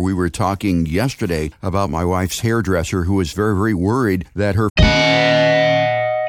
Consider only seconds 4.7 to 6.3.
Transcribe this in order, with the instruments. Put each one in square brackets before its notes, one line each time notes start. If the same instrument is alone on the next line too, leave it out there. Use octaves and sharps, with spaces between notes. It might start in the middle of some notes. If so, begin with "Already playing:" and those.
[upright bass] D#3 C#4 [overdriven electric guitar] D#5 F#5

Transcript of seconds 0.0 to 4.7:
We were talking yesterday about my wife's hairdresser who was very, very worried that her